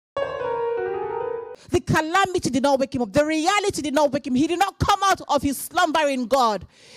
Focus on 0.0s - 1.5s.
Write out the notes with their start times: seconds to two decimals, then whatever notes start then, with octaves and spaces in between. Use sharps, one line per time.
0.17 C#5
0.22 C5
0.40 B4
0.44 A#4
0.77 F#4
0.86 G4
0.94 G#4
1.02 A4
1.09 A#4
1.20 B4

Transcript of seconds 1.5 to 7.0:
The calamity did not wake him up. The reality did not wake him. He did not come out of his slumber in God.